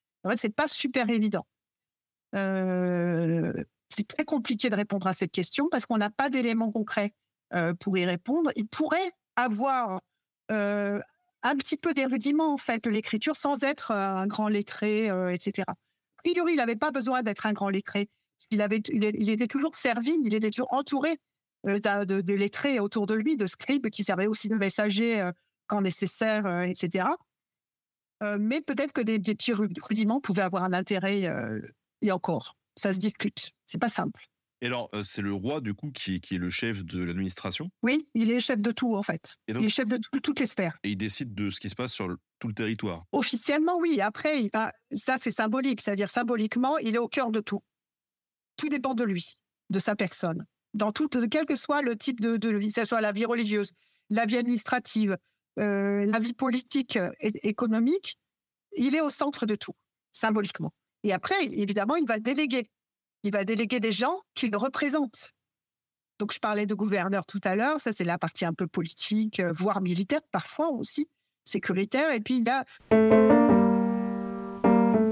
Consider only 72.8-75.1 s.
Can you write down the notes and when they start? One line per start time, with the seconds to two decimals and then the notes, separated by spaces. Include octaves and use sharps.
72.91 A3
73.10 A3 C4
73.30 A#3 D4
73.49 G3 A#3
74.64 G3 A#3
74.94 A3